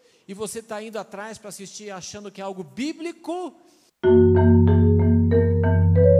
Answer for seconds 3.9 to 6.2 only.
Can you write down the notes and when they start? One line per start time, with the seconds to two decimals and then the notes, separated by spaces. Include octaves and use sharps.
4.04 F#2 E3 A#3 F#4
4.35 F#2 E3 A#3
4.68 F#2 E3 A#3 G#4
4.99 F#2 E3 A#3
5.31 F#2 E3 B3 A#4
5.64 F#2 E3 B3
5.95 E3 B3 B4
6.04 C#5